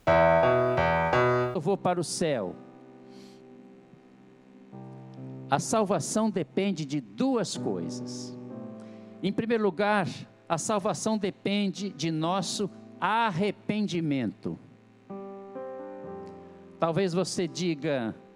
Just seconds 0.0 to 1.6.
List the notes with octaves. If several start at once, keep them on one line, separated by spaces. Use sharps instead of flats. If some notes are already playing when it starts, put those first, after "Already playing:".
E2 E4
B2
E2
B2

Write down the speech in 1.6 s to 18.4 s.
eu vou para o céu? A salvação depende de duas coisas. Em primeiro lugar, a salvação depende de nosso arrependimento. Talvez você diga: